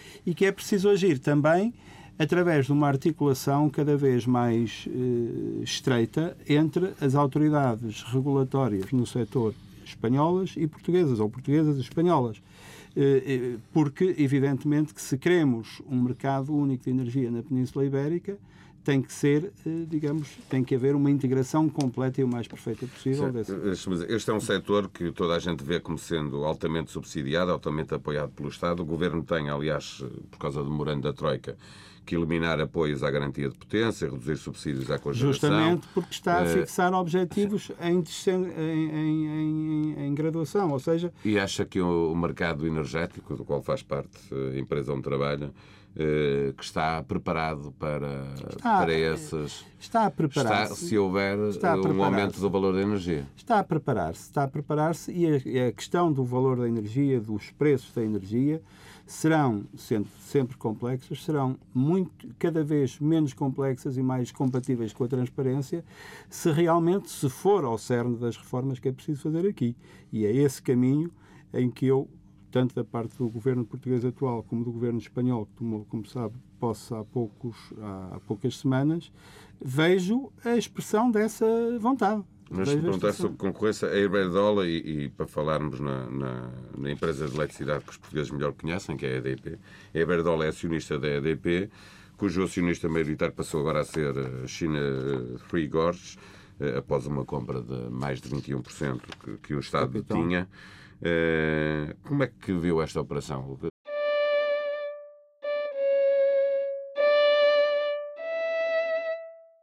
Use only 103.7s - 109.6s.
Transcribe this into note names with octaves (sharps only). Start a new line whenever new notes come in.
D5
D5
C#5
D5
E5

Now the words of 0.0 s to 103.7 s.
e que é preciso agir também através de uma articulação cada vez mais eh, estreita entre as autoridades regulatórias no setor espanholas e portuguesas, ou portuguesas e espanholas. Eh, eh, porque, evidentemente, que se queremos um mercado único de energia na Península Ibérica, tem que ser, eh, digamos, tem que haver uma integração completa e o mais perfeita possível. Desse... Este é um setor que toda a gente vê como sendo altamente subsidiado, altamente apoiado pelo Estado. O Governo tem, aliás, por causa do memorando da Troika, que eliminar apoios à garantia de potência, reduzir subsídios à cogeração. Justamente porque está a eh, fixar objetivos em, em, em, em, graduação, ou seja... E acha que o mercado energético, do qual faz parte a empresa onde trabalha, eh, que está preparado para, está, para esses... Está a preparar-se. Se houver um aumento do valor da energia. Está a preparar-se, está a preparar-se e a, a questão do valor da energia, dos preços da energia, serão, sendo sempre complexas, serão muito, cada vez menos complexas e mais compatíveis com a transparência, se realmente se for ao cerne das reformas que é preciso fazer aqui. E é esse caminho em que eu, tanto da parte do governo português atual como do governo espanhol, que tomou, como sabe, posse há, poucos, há poucas semanas, vejo a expressão dessa vontade. Mas se perguntar sobre concorrência, a Iberdrola, e, e para falarmos na, na, na, empresa de eletricidade que os portugueses melhor conhecem, que é a EDP, a Iberdrola é acionista da EDP, cujo acionista maioritário passou agora a ser a eh, China eh, Free Gorge, eh, após uma compra de mais de 21% que, que o Estado Capitão. tinha. Como é que viu esta operação?